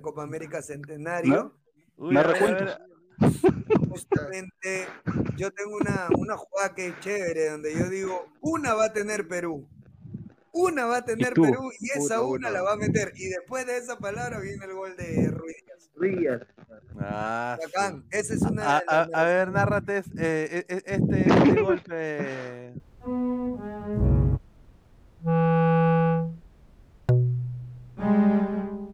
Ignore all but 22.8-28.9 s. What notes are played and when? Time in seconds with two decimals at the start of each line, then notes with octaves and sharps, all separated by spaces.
23.01 B3
23.56 G#3
23.96 F#1 B1 C#3
25.22 E3
27.09 B2
27.99 G3 G#3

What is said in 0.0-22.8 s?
Copa América Centenario. Uy, a Narra ver, a cuentos. ver. Justamente, yo tengo una, una jugada que es chévere, donde yo digo, una va a tener Perú. Una va a tener tú? Perú y esa Puta, una la va a meter. Y después de esa palabra viene el gol de Ruiz Díaz. Ruiz. Ah, sí. Bacán. Esa es una A, de a- las a ver, nárrate es- eh, e- e- este, este golpe,